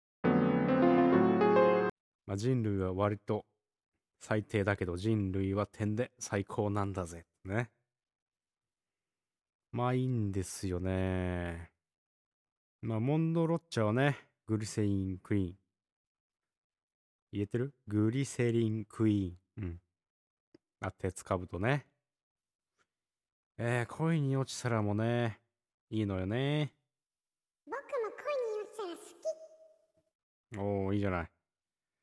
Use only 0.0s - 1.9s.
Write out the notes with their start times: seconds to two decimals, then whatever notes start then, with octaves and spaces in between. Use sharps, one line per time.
0.24 F2 D3 F#3 A3 B3
0.68 C4
0.82 F4
0.98 F4
1.12 A2 F#3 A3 F#4
1.41 G#4
1.56 C5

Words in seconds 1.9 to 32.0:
まあ、人類は割と最低だけど、人類は点で最高なんだぜ。ね。まあいいんですよね。まあモンドロッチャはね、グリセリンクイーン。言えてる？グリセリンクイーン。うん。あ、鉄兜ね。えー、恋に落ちたらもね、いいのよね。僕も恋に落ちたら好きおー、いいじゃない。